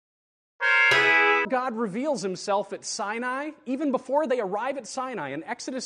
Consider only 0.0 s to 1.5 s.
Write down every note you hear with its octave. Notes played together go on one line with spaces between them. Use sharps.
A#4 C5 C#5
B3 E4 G#4